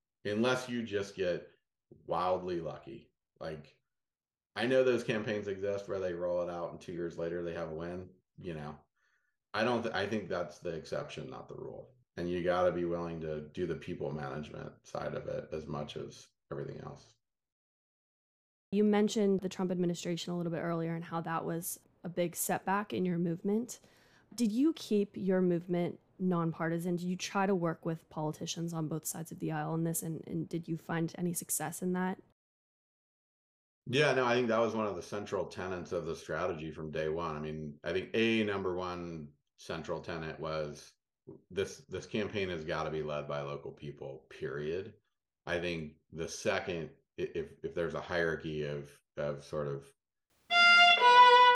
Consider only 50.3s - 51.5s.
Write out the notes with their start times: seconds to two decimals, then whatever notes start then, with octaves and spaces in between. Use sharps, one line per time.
50.52 F5
51.00 B4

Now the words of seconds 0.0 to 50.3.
unless you just get wildly lucky. Like I know those campaigns exist where they roll it out and two years later they have a win. You know, I don't. Th- I think that's the exception, not the rule. And you got to be willing to do the people management side of it as much as everything else. You mentioned the Trump administration a little bit earlier and how that was a big setback in your movement. Did you keep your movement nonpartisan? Did you try to work with politicians on both sides of the aisle in this? And, and did you find any success in that? Yeah, no, I think that was one of the central tenets of the strategy from day one. I mean, I think a number one central tenet was this this campaign has got to be led by local people, period. I think the second, if if there's a hierarchy of of sort of